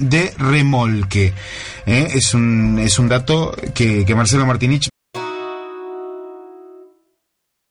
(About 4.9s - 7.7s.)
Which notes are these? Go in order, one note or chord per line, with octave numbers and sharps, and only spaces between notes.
D#4 E4 F#4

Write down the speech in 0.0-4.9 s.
de remolque. ¿Eh? Es, un, es un dato que, Marcelo Martínez,